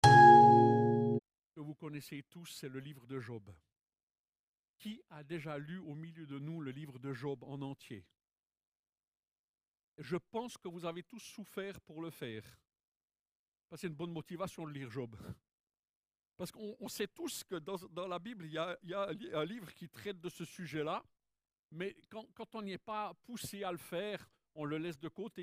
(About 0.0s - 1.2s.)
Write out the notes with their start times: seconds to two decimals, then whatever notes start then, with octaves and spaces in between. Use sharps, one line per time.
0.04 A#2 C#3 G#5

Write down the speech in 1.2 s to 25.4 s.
que vous connaissez tous, c'est le livre de Job. Qui a déjà lu au milieu de nous le livre de Job en entier? Je pense que vous avez tous souffert pour le faire. C'est une bonne motivation de lire Job. Parce qu'on sait tous que dans, la Bible, il y, a, un livre qui traite de ce sujet-là, mais quand, on n'y est pas poussé à le faire, on le laisse de côté,